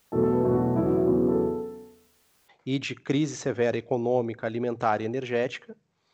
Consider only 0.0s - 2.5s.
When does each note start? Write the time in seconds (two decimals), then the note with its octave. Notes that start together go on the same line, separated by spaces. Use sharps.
0.12 E2 B2 F#3 A3 A4
0.23 A4
0.33 B4
0.43 E2 B2 F#3 A3 A4
0.54 F#4
0.65 E4
0.76 E2 C#3 F#3 B3 E4
0.86 F#4
0.96 E4
1.06 E2 C#3 F#3 B3 F#4
1.17 G#4
1.28 A4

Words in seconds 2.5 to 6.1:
e de crise severa econômica, alimentar e energética,